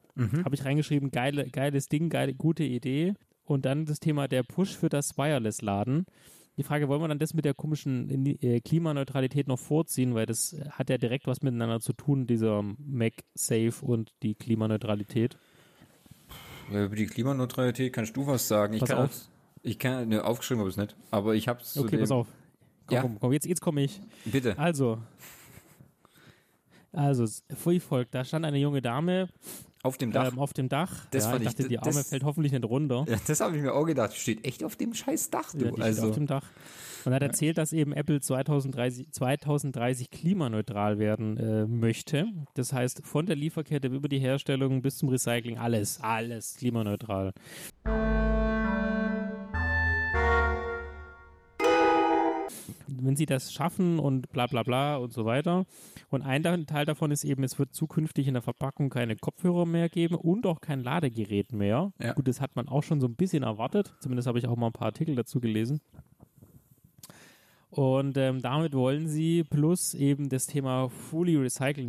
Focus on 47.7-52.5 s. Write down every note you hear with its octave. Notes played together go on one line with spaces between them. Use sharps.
G#1 A3
G3
E2 A5
D2 F#4 A#4 F5
E4 G4 G#4 A#4 B4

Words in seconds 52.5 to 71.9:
Wenn sie das schaffen und bla bla bla und so weiter. Und ein Teil davon ist eben, es wird zukünftig in der Verpackung keine Kopfhörer mehr geben und auch kein Ladegerät mehr. Ja. Gut, das hat man auch schon so ein bisschen erwartet. Zumindest habe ich auch mal ein paar Artikel dazu gelesen. Und ähm, damit wollen sie plus eben das Thema Fully Recycling.